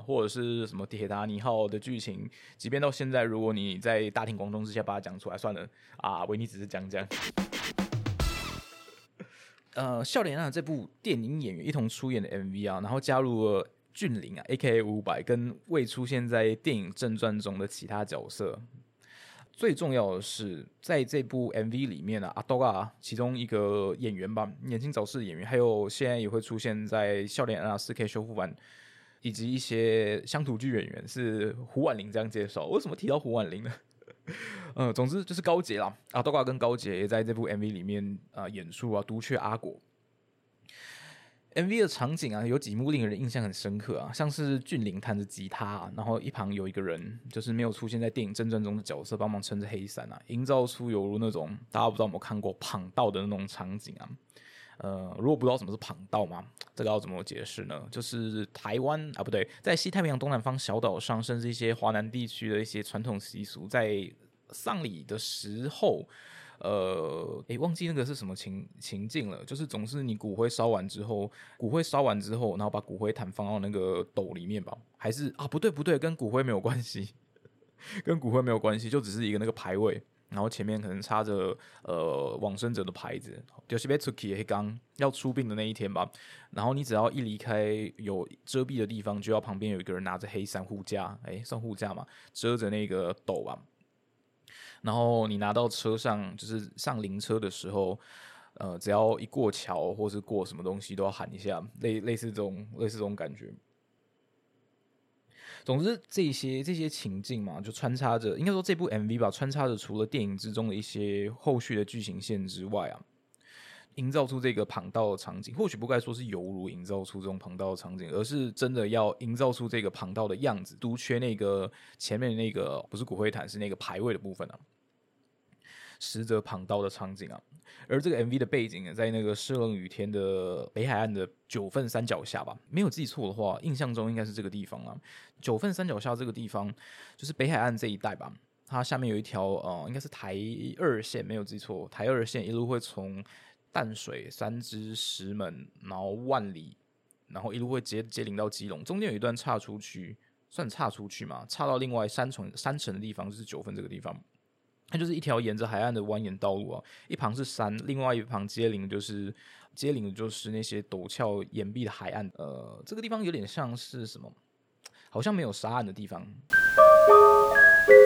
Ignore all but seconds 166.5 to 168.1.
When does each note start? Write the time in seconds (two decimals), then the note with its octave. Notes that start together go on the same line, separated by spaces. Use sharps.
166.53 G6
166.77 C#5 D#5 D6
167.07 G#4 C#5 E5 A5 D6 D#6
167.51 E5 G#6
167.88 G#4 C5 B6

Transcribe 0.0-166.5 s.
或者是什么铁达尼号的剧情？即便到现在，如果你在大庭广众之下把它讲出来，算了啊，维尼只是讲讲。呃，笑脸啊，这部电影演员一同出演的 MV 啊，然后加入了俊霖啊，A.K.A. 五百，跟未出现在电影正传中的其他角色。最重要的是，在这部 MV 里面啊，阿多嘎其中一个演员吧，年轻早逝的演员，还有现在也会出现在《笑脸》啊四 K 修复版，以及一些乡土剧演员是胡婉玲这样介绍。为什么提到胡婉玲呢？呃，总之就是高杰啦，阿多嘎跟高杰也在这部 MV 里面啊演出啊，独缺阿果。MV 的场景啊，有几幕令人印象很深刻啊，像是俊霖弹着吉他，然后一旁有一个人，就是没有出现在电影正传中的角色，帮忙撑着黑伞啊，营造出犹如那种大家不知道有没有看过旁道的那种场景啊。呃，如果不知道什么是旁道吗？这个要怎么解释呢？就是台湾啊，不对，在西太平洋东南方小岛上，甚至一些华南地区的一些传统习俗，在丧礼的时候。呃，诶，忘记那个是什么情情境了。就是总是你骨灰烧完之后，骨灰烧完之后，然后把骨灰坛放到那个斗里面吧？还是啊，不对不对，跟骨灰没有关系，跟骨灰没有关系，就只是一个那个牌位，然后前面可能插着呃往生者的牌子，就是被出去黑刚要出殡的那一天吧。然后你只要一离开有遮蔽的地方，就要旁边有一个人拿着黑伞护驾，诶，算护驾嘛，遮着那个斗吧。然后你拿到车上，就是上灵车的时候，呃，只要一过桥或是过什么东西，都要喊一下，类类似这种类似这种感觉。总之，这些这些情境嘛，就穿插着，应该说这部 MV 吧，穿插着除了电影之中的一些后续的剧情线之外啊。营造出这个旁道的场景，或许不该说是犹如营造出这种旁道的场景，而是真的要营造出这个旁道的样子，独缺那个前面那个不是骨灰坛，是那个牌位的部分啊，实则旁道的场景啊。而这个 MV 的背景在那个湿冷雨天的北海岸的九份山脚下吧，没有记错的话，印象中应该是这个地方啊。九份山脚下这个地方就是北海岸这一带吧，它下面有一条呃，应该是台二线，没有记错，台二线一路会从。淡水、三支、石门，然后万里，然后一路会接接邻到基隆，中间有一段岔出去，算岔出去嘛？岔到另外山城山城的地方，就是九份这个地方，它就是一条沿着海岸的蜿蜒道路啊，一旁是山，另外一旁接邻就是接邻的就是那些陡峭岩壁的海岸。呃，这个地方有点像是什么？好像没有沙岸的地方，